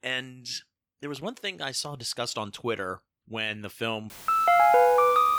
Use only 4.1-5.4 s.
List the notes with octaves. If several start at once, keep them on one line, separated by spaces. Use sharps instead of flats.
E6
F5
G#5
B4
D6
D#6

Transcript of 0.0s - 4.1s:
And there was one thing I saw discussed on Twitter when the film